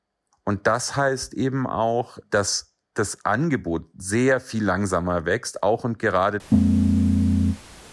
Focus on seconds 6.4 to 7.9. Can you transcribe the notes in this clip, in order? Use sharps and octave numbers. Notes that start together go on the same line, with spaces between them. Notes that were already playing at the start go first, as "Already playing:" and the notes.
F2 G#3 A#3 C4